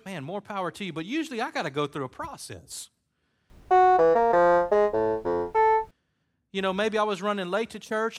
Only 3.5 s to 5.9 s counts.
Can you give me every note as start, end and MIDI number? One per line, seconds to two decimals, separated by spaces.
3.71 3.98 66
3.99 4.14 52
4.15 4.31 58
4.33 4.63 53
4.71 4.86 56
4.93 5.15 45
5.25 5.43 41
5.55 5.78 69